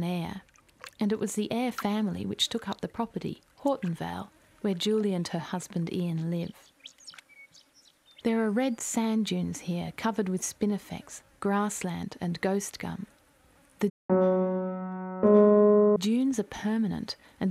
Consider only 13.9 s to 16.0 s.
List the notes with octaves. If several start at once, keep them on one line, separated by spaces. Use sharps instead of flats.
F#3
G#3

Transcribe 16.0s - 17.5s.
dunes are permanent and